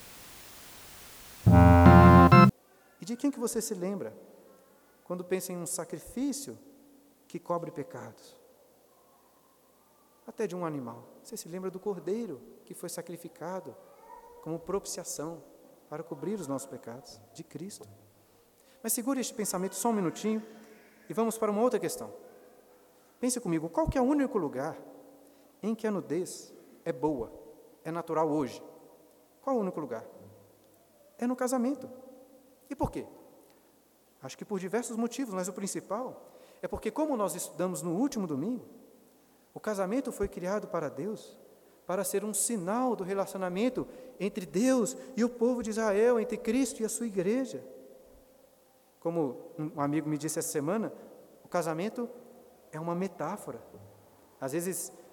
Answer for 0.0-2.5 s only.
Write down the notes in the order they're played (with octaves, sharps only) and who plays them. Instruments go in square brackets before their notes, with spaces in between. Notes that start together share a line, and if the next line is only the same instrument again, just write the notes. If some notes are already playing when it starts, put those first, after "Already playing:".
[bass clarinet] F2 [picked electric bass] A2 F3 C#4
[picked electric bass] B2 F#3 B3 [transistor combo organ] F3 C4
[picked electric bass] C3 G3 [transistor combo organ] F3 C5 E6